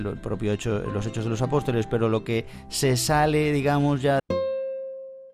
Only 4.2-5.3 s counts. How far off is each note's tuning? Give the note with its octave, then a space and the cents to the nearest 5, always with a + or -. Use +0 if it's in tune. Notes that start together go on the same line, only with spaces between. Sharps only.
C5 +30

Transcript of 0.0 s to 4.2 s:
los, propio hecho, los hechos de los apóstoles, pero lo que se sale, digamos, ya